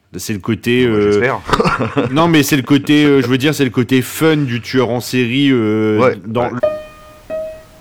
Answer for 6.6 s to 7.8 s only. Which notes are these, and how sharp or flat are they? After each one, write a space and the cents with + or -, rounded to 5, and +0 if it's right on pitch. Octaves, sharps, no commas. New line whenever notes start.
D#5 -20
D#5 +30